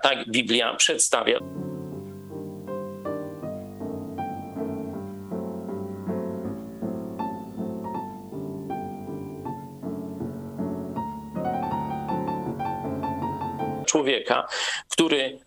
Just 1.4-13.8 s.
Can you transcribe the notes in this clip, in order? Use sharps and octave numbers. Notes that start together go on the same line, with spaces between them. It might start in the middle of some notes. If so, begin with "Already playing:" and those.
Already playing: F#2 D3 F#3 C4 C5
D3 F#3 C4
G2
D#3 G3 D4
G2 C5
D#3 G3 D4 D5
G1 D#5
F#2 D#3 A3
G1 G5
F#2 D#3 A3
G2
F#3 A3 C4
G2
F#3 A3 C4
A1
A2 F#3 A3 C4
A1 A5
A2 F#3 A3 C4
A#5
G1 A5
F#2 D3 G3
G1 G5
F#2 D3 G3
F#1 A5
F#2 F#3 A3 D4
F#1
F#2 F#3 A3 D4
D2 A#5
D3 F#3 C4 D#5
F#5
G5
A5
D2 A#5
G5
D3 F#3 C4 A5
A5
F#1
G5
A5
F#2 D3 A3 C4
A5
F#1 A#5
A5
D3 A3 C4 G5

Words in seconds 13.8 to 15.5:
człowieka, który